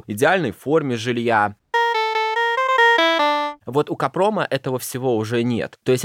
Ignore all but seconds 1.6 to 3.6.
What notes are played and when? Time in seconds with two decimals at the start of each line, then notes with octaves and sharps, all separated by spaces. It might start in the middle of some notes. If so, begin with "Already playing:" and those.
1.74 A#4
1.94 A4
2.15 A4
2.36 A#4
2.57 C5
2.68 C5
2.78 A#4
2.98 E4
3.19 D4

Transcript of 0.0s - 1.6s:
идеальной форме жилья.